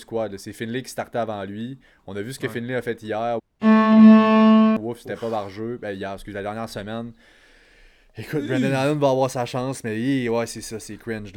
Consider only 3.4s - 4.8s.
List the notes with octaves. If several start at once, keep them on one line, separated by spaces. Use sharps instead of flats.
A3
A3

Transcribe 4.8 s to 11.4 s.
Ouf, c'était pas barjeux. Ben, hier, excusez, la dernière semaine. Écoute, Brandon Allen va avoir sa chance, mais ouais, c'est ça, c'est cringe.